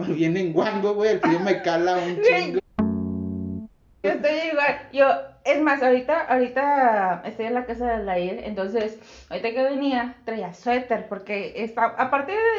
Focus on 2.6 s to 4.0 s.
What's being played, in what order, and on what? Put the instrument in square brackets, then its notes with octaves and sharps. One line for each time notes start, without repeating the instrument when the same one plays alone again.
[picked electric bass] F#2 [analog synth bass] A3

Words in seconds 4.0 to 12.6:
yo estoy igual. Yo, es más, ahorita, ahorita estoy en la casa de Aldair, entonces, ahorita que venía, traía suéter, porque está, a partir